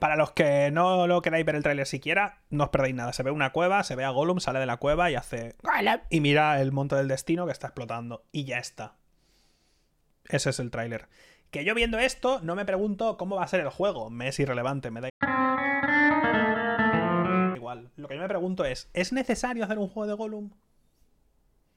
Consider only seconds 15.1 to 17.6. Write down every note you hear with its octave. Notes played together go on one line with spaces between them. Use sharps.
C#4
C4
C#4
C#4
D4
D#4
A#3
A3
A#3
A3
E3
F3
F#3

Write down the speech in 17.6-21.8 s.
igual. Lo que yo me pregunto es, ¿es necesario hacer un juego de Gollum?